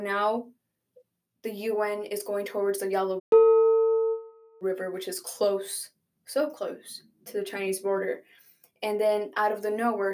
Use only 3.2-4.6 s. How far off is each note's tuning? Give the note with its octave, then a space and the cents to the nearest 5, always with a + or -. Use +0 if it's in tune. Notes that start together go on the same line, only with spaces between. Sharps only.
A4 +35